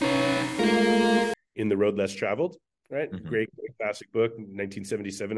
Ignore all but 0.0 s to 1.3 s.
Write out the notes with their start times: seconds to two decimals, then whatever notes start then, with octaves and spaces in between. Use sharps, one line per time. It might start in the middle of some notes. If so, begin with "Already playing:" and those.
0.02 C#4 D#4 B4
0.59 G#3 A3 F4 A#4 F5